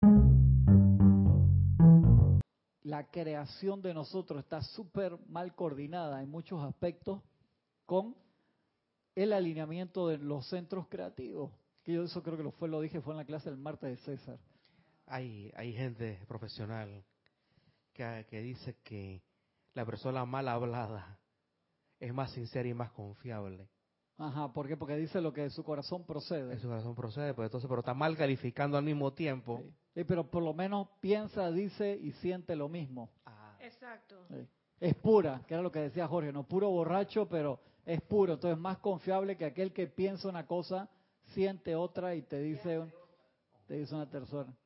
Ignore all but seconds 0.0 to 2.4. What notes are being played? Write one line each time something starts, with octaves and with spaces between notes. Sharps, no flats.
G#3
C2
G2
G2
F#1
E3
A#1
F#1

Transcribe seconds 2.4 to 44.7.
la creación de nosotros está súper mal coordinada en muchos aspectos con el alineamiento de los centros creativos. Que yo eso creo que lo fue, lo dije, fue en la clase del martes de César. Hay, hay gente profesional que, que dice que la persona mal hablada es más sincera y más confiable. Ajá, ¿por qué? Porque dice lo que de su corazón procede. De su corazón procede, pues entonces, pero está mal calificando al mismo tiempo. Sí. pero por lo menos piensa, dice y siente lo mismo. Ah. Exacto. Es pura, que era lo que decía Jorge, no puro borracho, pero es puro. Entonces, más confiable que aquel que piensa una cosa, siente otra y te dice, te dice una tercera.